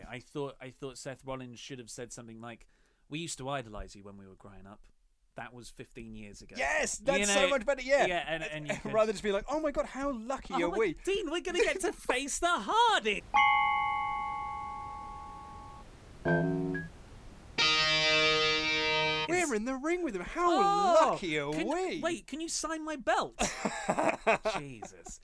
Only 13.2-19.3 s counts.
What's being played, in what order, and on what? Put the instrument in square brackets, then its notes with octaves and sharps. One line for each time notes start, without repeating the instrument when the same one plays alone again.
[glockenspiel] G#5 A5 C#6 C7 C#7 F#7
[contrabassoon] F2 [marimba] E3 G6
[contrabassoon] F#2
[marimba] G#6
[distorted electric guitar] A#4 D#5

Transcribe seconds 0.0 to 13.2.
I thought I thought Seth Rollins should have said something like, We used to idolize you when we were growing up. That was fifteen years ago. Yes, You that's know, so much better. Yeah, Yeah, and, and you could- rather just be like, oh my god, how lucky Oh are we? Dean, we're gonna get to face the Hardys.